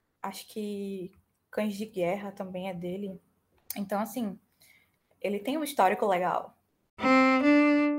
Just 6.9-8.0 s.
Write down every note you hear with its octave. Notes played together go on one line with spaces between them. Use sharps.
C4
D4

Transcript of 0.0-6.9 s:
acho que Cães de Guerra também é dele. Então, assim, ele tem um histórico legal.